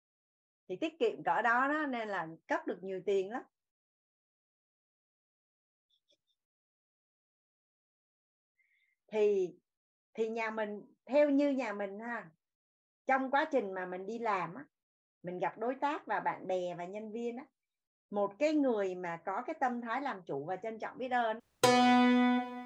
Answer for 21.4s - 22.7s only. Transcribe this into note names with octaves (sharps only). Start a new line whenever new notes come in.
B3